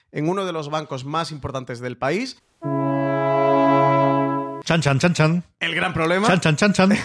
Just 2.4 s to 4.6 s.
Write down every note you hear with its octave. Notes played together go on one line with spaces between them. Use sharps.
C#3 E4